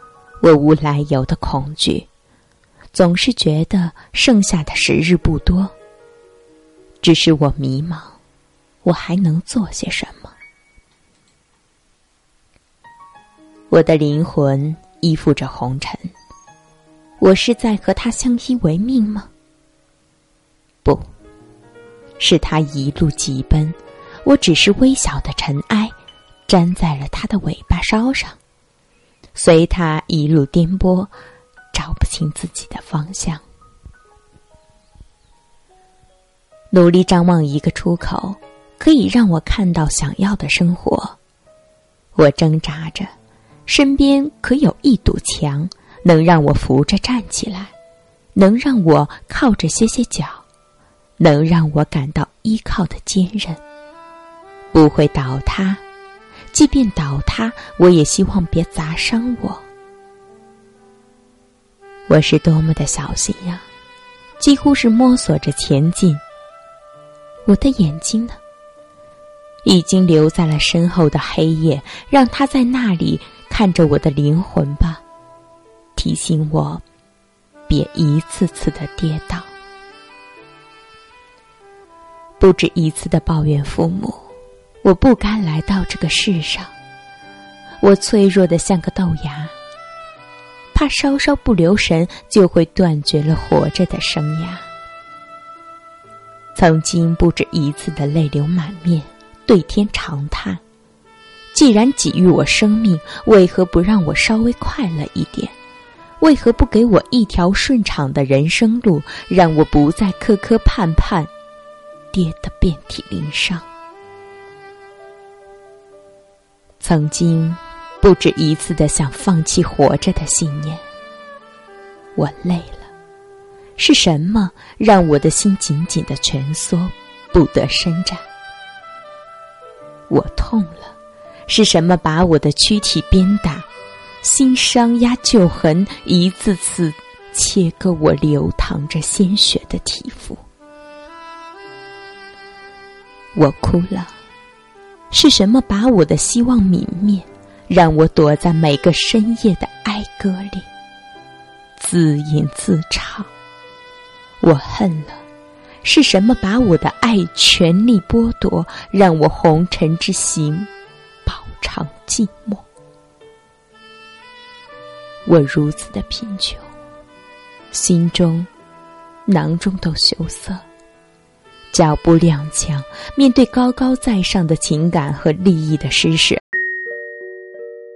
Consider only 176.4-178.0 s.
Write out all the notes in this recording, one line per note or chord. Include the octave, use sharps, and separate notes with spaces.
F#4 A#6
A#4 D5
F#4
A#4 D5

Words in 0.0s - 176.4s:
我无来由的恐惧，总是觉得剩下的时日不多。只是我迷茫，我还能做些什么？我的灵魂依附着红尘，我是在和他相依为命吗？不，是他一路疾奔，我只是微小的尘埃，粘在了他的尾巴梢上。随他一路颠簸，找不清自己的方向。努力张望一个出口，可以让我看到想要的生活。我挣扎着，身边可有一堵墙，能让我扶着站起来，能让我靠着歇歇脚，能让我感到依靠的坚韧，不会倒塌。即便倒塌，我也希望别砸伤我。我是多么的小心呀，几乎是摸索着前进。我的眼睛呢？已经留在了身后的黑夜，让他在那里看着我的灵魂吧，提醒我别一次次的跌倒，不止一次的抱怨父母。我不该来到这个世上，我脆弱的像个豆芽，怕稍稍不留神就会断绝了活着的生涯。曾经不止一次的泪流满面，对天长叹：既然给予我生命，为何不让我稍微快乐一点？为何不给我一条顺畅的人生路，让我不再磕磕绊绊，跌得遍体鳞伤？曾经，不止一次的想放弃活着的信念。我累了，是什么让我的心紧紧的蜷缩，不得伸展？我痛了，是什么把我的躯体鞭打？新伤压旧痕，一次次切割我流淌着鲜血的体肤。我哭了，是什么把我的希望泯灭，让我躲在每个深夜的哀歌里，自吟自唱？我恨了，是什么把我的爱全力剥夺，让我红尘之行，常寂寞？我如此的贫穷，心中、囊中都羞涩，脚步踉跄。面对高高在上的情感和利益的施舍，